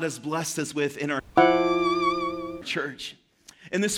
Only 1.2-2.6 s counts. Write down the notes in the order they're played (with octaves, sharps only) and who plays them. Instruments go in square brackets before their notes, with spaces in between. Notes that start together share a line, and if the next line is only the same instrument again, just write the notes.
[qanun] F3 [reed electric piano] E4 [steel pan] F#5 [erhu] D6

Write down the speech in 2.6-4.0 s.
church. And this